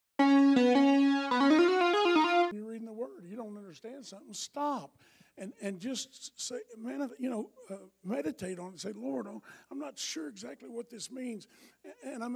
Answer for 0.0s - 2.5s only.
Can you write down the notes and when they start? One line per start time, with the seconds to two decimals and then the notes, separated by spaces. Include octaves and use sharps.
0.19 C#4
0.56 B3
0.75 C#4
1.31 B3
1.40 C#4
1.50 D#4
1.59 F4
1.68 F#4
1.81 F4
1.93 G#4
2.05 F4
2.16 D#4
2.24 F4